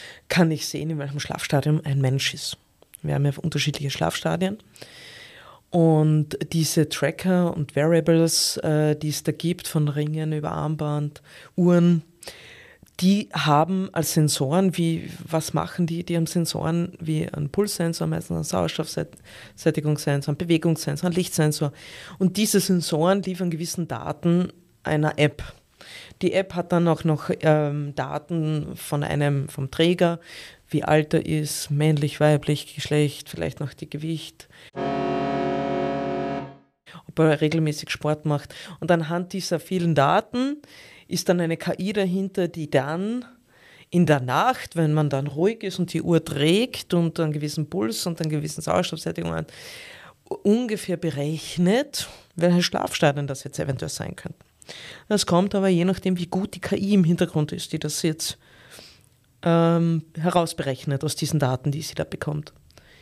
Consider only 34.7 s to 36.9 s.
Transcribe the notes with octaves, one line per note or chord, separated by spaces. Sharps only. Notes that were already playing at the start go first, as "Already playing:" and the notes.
D2 C#3 F#3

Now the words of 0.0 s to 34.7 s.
kann ich sehen, in welchem Schlafstadium ein Mensch ist. Wir haben ja unterschiedliche Schlafstadien. Und diese Tracker und Variables, äh, die es da gibt, von Ringen über Armband, Uhren, die haben als Sensoren, wie, was machen die? Die haben Sensoren wie einen Pulssensor, meistens einen Sauerstoffsättigungssensor, einen Bewegungssensor, einen Lichtsensor. Und diese Sensoren liefern gewissen Daten einer App. Die App hat dann auch noch ähm, Daten von einem, vom Träger, wie alt er ist, männlich, weiblich, Geschlecht, vielleicht noch die Gewicht,